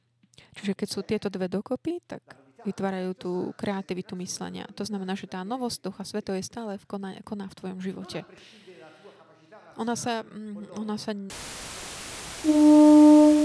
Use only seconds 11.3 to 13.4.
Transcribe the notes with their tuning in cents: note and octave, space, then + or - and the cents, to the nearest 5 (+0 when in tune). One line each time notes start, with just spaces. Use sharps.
D4 +40